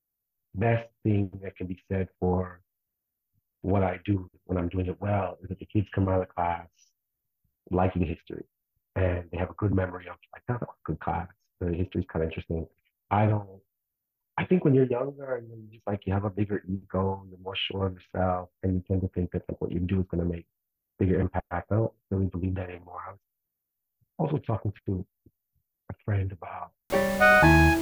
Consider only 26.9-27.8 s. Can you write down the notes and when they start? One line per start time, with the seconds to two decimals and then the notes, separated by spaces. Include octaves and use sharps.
26.92 G3 G4 C#5
27.20 D#5 F#5
27.42 D#2 E4 G#5 A5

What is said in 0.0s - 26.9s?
best thing that can be said for what I do when I'm doing it well is that the kids come out of the class liking history and they have a good memory of like, that's a good class. The history is kind of interesting. I don't, I think when you're younger and you just like, you have a bigger ego, you're more sure of yourself and you tend to think that like, what you do is going to make bigger impact. I don't really believe that anymore. I was also talking to a friend about,